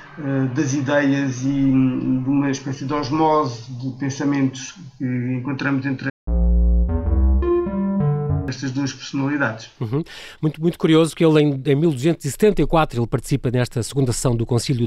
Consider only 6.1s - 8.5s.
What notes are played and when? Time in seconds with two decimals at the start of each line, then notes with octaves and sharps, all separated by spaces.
6.27 A#1
6.89 E2
7.06 C2
7.42 F4
7.66 G3
8.00 D3
8.29 F#2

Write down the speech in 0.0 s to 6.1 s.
uh, das ideias e hum, de uma espécie de osmose de pensamentos que encontramos entre